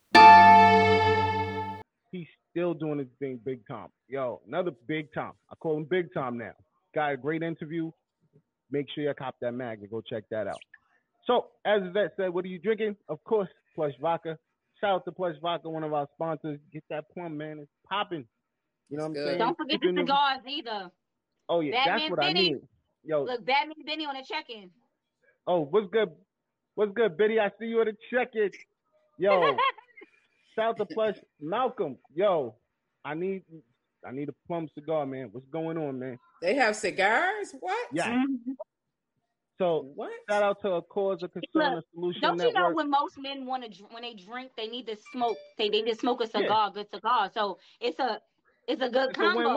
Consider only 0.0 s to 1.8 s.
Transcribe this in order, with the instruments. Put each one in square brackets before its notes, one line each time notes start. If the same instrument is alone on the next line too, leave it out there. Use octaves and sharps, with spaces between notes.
[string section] G2 A4 [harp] F5 D#6 F6 [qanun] A5 D6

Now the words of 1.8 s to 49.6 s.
He's still doing his thing big time. Yo, another big time. I call him big time now. Got a great interview. Make sure you cop that mag and go check that out. So, as Yvette said, what are you drinking? Of course, Plush Vodka. Shout out to Plush Vodka, one of our sponsors. Get that plum, man. It's popping. You know what I'm good. saying? Don't forget the Keeping them- cigars either. Oh, yeah. Bad Man that's what I Benny. need. Yo, Look, Bad man Benny on the check-in. Oh, what's good? What's good, Biddy? I see you at the check it. Yo, Shout to Plush Malcolm. Yo, I need I need a plum cigar, man. What's going on, man? They have cigars? What? Yeah. Mhm. So What? shout out to a cause, a concern, a solution Don't you know when most men want to when they drink, they need to smoke. They need to smoke a cigar, good cigar. So it's a it's a good it's a combo.